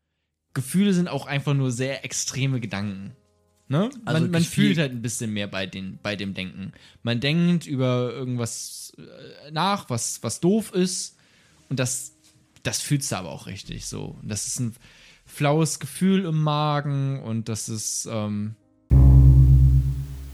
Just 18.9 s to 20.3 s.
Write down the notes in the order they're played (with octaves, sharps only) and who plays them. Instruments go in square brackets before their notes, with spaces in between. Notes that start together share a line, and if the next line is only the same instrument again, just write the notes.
[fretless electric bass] C2 C#3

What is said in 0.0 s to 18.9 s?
Gefühle sind auch einfach nur sehr extreme Gedanken. Ne? Also man man fühlt halt ein bisschen mehr bei, den, bei dem Denken. Man denkt über irgendwas äh, nach, was, was doof ist. Und das, das fühlst du aber auch richtig so. Und das ist ein flaues Gefühl im Magen und das ist, ähm,